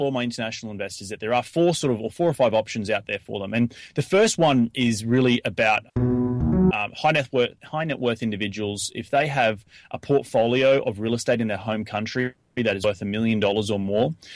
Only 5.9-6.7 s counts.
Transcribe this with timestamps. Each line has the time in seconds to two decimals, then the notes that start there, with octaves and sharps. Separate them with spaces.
5.96 B2
6.40 D#2
6.52 F#3